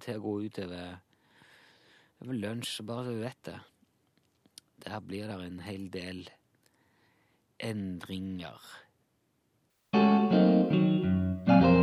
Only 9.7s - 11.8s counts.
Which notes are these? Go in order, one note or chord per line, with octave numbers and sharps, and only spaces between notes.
G#3 A3 C#4 F#4 G4 A4
F#3 A3 A#3 C4 D#4
D#3 F#3
F#2
A#2 F#3 C4 D5 F5 G#5
F2 G4 A#4 C5